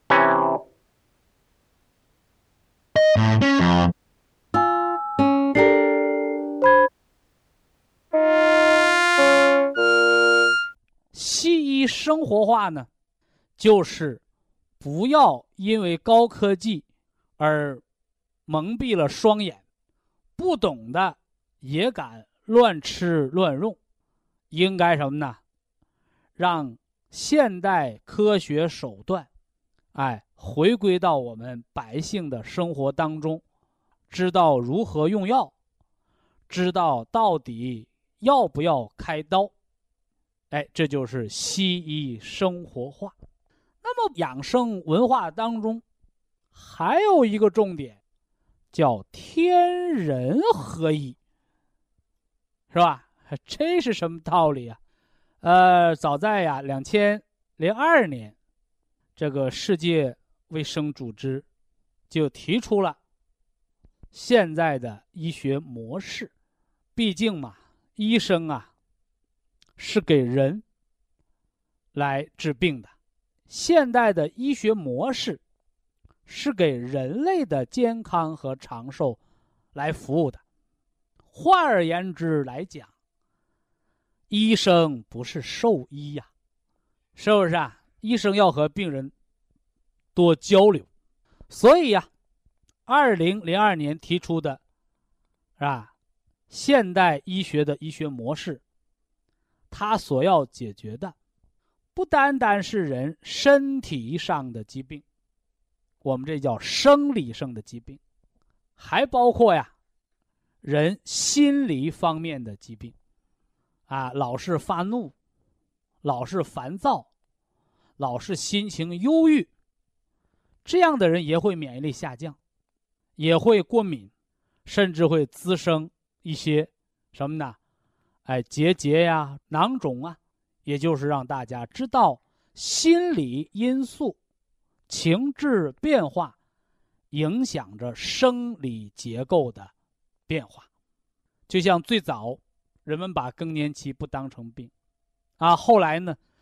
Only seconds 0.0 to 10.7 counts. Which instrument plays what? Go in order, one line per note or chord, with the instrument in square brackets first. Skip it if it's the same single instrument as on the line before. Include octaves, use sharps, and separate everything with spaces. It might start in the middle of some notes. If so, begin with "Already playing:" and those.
[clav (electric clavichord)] C3 E3 C#4
[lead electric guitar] D#5
A2
C#4
F2
[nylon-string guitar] F4 [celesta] G#5 E6
[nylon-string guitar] C#4
[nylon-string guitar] D4 G4 A#4 [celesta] A4 C7
[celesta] C5 B5 G#6
[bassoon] D#4 [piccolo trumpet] F4
[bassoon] C#4
[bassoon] A#2 [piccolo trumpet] F6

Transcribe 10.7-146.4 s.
西医生活化呢，就是不要因为高科技而。蒙蔽了双眼，不懂的也敢乱吃乱用，应该什么呢？让现代科学手段，哎，回归到我们百姓的生活当中，知道如何用药，知道到底要不要开刀，哎，这就是西医生活化。那么养生文化当中，还有一个重点。叫天人合一，是吧？这是什么道理啊？呃，早在呀两千零二年，这个世界卫生组织就提出了现在的医学模式。毕竟嘛，医生啊是给人来治病的，现代的医学模式。是给人类的健康和长寿来服务的。换而言之来讲，医生不是兽医呀，是不是啊？医生要和病人多交流，所以呀，二零零二年提出的，是吧？现代医学的医学模式，它所要解决的，不单单是人身体上的疾病。我们这叫生理性的疾病，还包括呀，人心理方面的疾病，啊，老是发怒，老是烦躁，老是心情忧郁，这样的人也会免疫力下降，也会过敏，甚至会滋生一些什么呢？哎，结节呀、囊肿啊，也就是让大家知道心理因素。情志变化影响着生理结构的变化，就像最早人们把更年期不当成病，啊，后来呢，